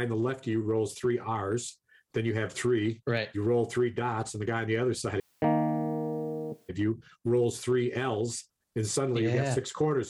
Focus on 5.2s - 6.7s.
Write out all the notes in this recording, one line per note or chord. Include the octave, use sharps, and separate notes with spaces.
D#3 A#3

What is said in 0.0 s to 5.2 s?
on the left of you rolls three R's, then you have three. Right. You roll three dots, and the guy on the other side